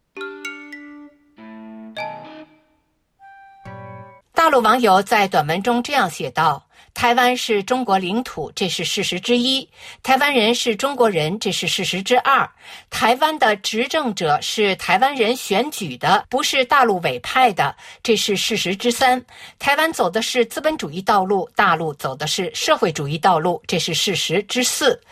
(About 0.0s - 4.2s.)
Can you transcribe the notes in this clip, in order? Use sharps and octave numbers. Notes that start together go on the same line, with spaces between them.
D4 G4 F6
F6 C#7 F7
B6
A2
B2 D#3 D#5 G#5 A5
D#4 D5
G5
G2 A#2 F#3 G3 C#5 B5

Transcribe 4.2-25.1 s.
大陆网友在短文中这样写道。台湾是中国领土，这是事实之一；台湾人是中国人，这是事实之二；台湾的执政者是台湾人选举的，不是大陆委派的，这是事实之三；台湾走的是资本主义道路，大陆走的是社会主义道路，这是事实之四；